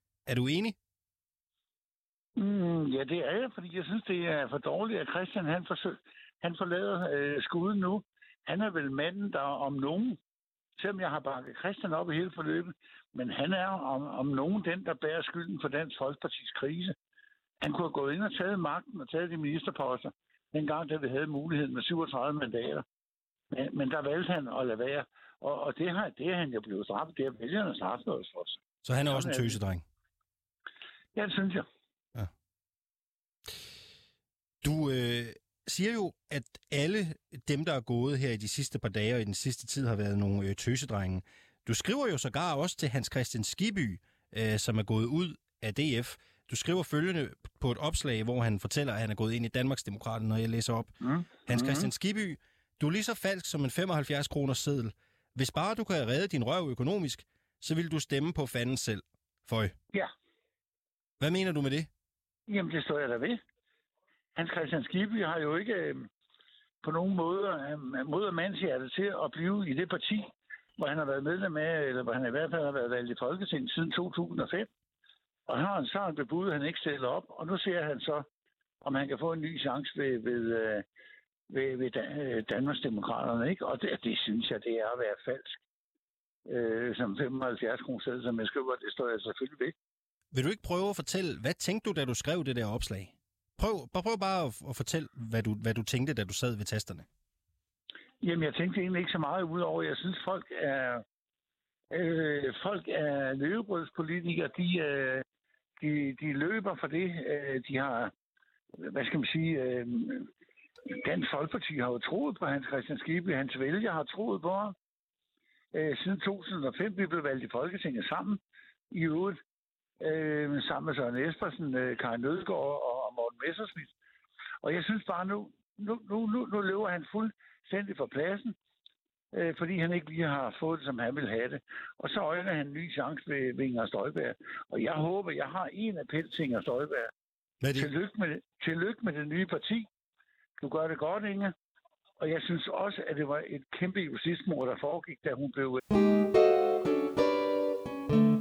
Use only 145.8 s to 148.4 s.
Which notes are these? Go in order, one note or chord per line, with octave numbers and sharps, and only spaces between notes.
G#3 A#3 D#4 G4
F#4 A4 C5 D#5 F5 F#5
C#4 D4 A4 C#5
D4 G4 A#4 B4 C#5 D5
C#4
D3 A3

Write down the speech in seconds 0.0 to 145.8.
Er du enig? Mm, ja, det er jeg, fordi jeg synes, det er for dårligt, at Christian han, forsøg, han forlader øh, skuden nu. Han er vel manden, der om nogen, selvom jeg har bakket Christian op i hele forløbet, men han er om, om nogen den, der bærer skylden for Dansk Folkepartis krise. Han kunne have gået ind og taget magten og taget de ministerposter, dengang, da vi havde muligheden med 37 mandater. Men, men der valgte han at lade være. Og, og det, har, det er han jo blevet straffet. Det er vælgerne straffet os for. Så han er også en tøsedreng. Ja, det synes jeg. Du øh, siger jo, at alle dem, der er gået her i de sidste par dage og i den sidste tid, har været nogle øh, tøsedrenge. Du skriver jo sågar også til Hans Christian Skiby, øh, som er gået ud af DF. Du skriver følgende på et opslag, hvor han fortæller, at han er gået ind i Danmarksdemokraterne, når jeg læser op. Mm. Hans Christian Skiby, du er lige så falsk som en 75 kroners seddel. Hvis bare du kan redde din røv økonomisk, så vil du stemme på fanden selv. Føj. Ja. Hvad mener du med det? Jamen, det står jeg da ved. Hans Christian Skibby har jo ikke øh, på nogen måde øh, mod mandshjertet til at blive i det parti, hvor han har været medlem af, eller hvor han i hvert fald har været valgt i Folketinget siden 2005. Og han har en sådan bebud, han ikke stiller op, og nu ser han så, om han kan få en ny chance ved, ved, øh, ved, ved Danmarksdemokraterne, ikke? Og det, det synes jeg, det er at være falsk. Øh, som 75 kroner som jeg skriver, det står jeg selvfølgelig ved. Vil du ikke prøve at fortælle, hvad tænkte du, da du skrev det der opslag? Prøv, bare prøv bare at, at fortælle, hvad du, hvad du tænkte, da du sad ved tasterne. Jamen, jeg tænkte egentlig ikke så meget udover. Jeg synes, folk er, øh, folk er løbebrødspolitikere. De, øh, de, de løber for det. Øh, de har, hvad skal man sige, øh, Dansk Folkeparti har jo troet på Hans Christian Skibby. Hans vælger har troet på ham. Øh, siden 2005 vi blev valgt i Folketinget sammen i øvrigt. Øh, sammen med Søren Espersen, øh, Karin Nødgaard og Morten Messersmith. Og jeg synes bare nu, nu, nu, nu, nu løber han fuldstændig fra pladsen, øh, fordi han ikke lige har fået det, som han vil have det. Og så øjner han en ny chance ved, ved Inger Støjberg. Og jeg håber, jeg har en appel til Inger Støjberg. Hvad er det? Tillykke med, tillykke med det nye parti. Du gør det godt, Inger. Og jeg synes også, at det var et kæmpe justitsmord, der foregik, da hun blev